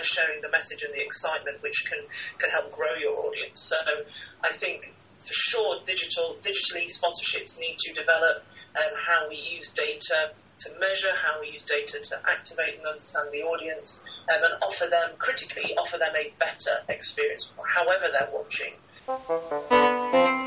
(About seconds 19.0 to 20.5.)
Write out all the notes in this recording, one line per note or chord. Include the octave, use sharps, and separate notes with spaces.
C4
E3
D3
D3 B3
F3 C4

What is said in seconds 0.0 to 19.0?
sharing the message and the excitement, which can can help grow your audience. So I think for sure, digital digitally sponsorships need to develop um, how we use data to measure, how we use data to activate and understand the audience, um, and offer them critically offer them a better experience, however they're watching.